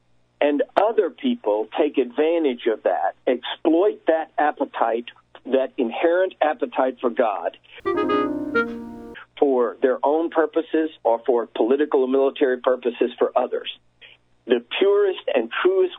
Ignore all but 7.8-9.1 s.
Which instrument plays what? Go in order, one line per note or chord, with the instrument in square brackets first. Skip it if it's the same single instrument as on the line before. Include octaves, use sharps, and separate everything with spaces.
[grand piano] F4 [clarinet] G4
[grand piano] D#4 [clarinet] G#4
[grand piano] C4
[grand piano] D4 [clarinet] G#4
[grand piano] A#3 [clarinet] A#4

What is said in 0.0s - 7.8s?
And other people take advantage of that, exploit that appetite, that inherent appetite for God,